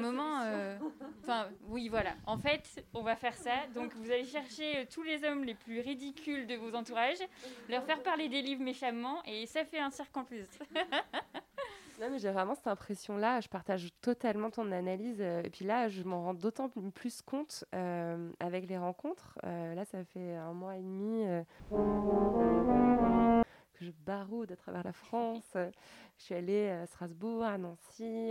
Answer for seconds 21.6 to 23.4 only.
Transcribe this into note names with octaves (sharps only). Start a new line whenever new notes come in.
D2 D3 G3 G#3
A#2 G3 G#3
A2 F3 A#3
D2 D3 G3 B3
F#2 D3 F#3 A#3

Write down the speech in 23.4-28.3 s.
que je baroude à travers la France. je suis allée à Strasbourg, à Nancy,